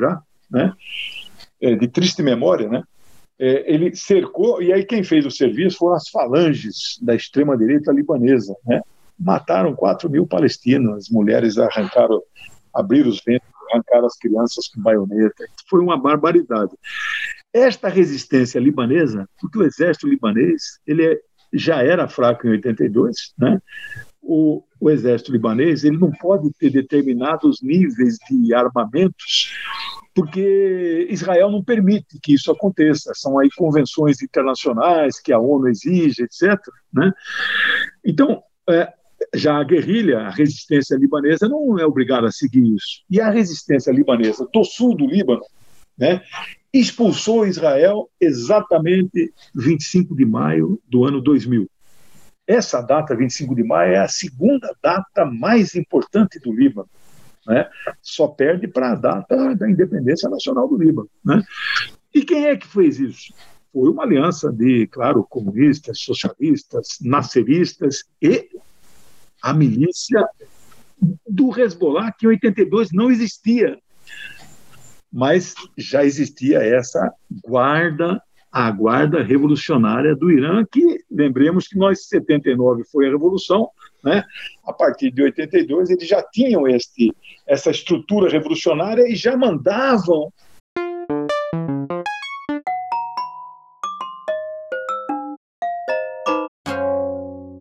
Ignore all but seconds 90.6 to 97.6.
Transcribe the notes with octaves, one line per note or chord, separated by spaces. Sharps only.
F4
D3
D5
E3
C#3
F3
G#5
C#6
D4
F#5
A#5
B5
D6
C6
D#5
C5
E6
D4
F5
C5 D#5 A#5
D#4 B4 C5 A#5 B5 D6
F#2 C#4 C5 F5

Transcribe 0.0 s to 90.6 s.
já, né? É, de triste memória, né? É, ele cercou, e aí quem fez o serviço foram as falanges da extrema-direita libanesa. Né? Mataram 4 mil palestinos, as mulheres arrancaram, abriram os ventos, arrancaram as crianças com baioneta. Foi uma barbaridade. Esta resistência libanesa, porque o exército libanês ele é, já era fraco em 82, né? O, o, exército libanês ele não pode ter determinados níveis de armamentos porque Israel não permite que isso aconteça. São aí convenções internacionais que a ONU exige, etc. Né? Então, é, já a guerrilha, a resistência libanesa não é obrigada a seguir isso. E a resistência libanesa do sul do Líbano, né, expulsou Israel exatamente 25 de maio do ano 2000. Essa data, 25 de maio, é a segunda data mais importante do Líbano né? só perde para a data da independência nacional do Líbano. Né? E quem é que fez isso? foi uma aliança de, claro, comunistas, socialistas, nasceristas e a milícia do Hezbollah, que em 82 não existia. Mas já existia essa guarda, a guarda revolucionária do Irã, que lembremos que nós, 79 foi a revolução, né? a partir de 82 eles já tinham este, essa estrutura revolucionária e já mandavam